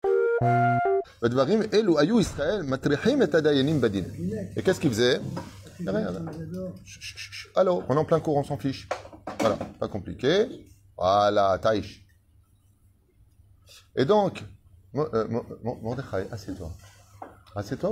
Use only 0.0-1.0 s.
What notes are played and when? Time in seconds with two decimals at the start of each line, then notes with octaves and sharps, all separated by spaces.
0.04 G4 A#4
0.41 B2 F5
0.85 G4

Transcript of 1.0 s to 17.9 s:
Et qu'est-ce qu'ils faisaient Allô, on est en plein cours, on s'en fiche. Voilà, pas compliqué. Voilà, Taïch. Et donc, Mordechai, assieds-toi. Assieds-toi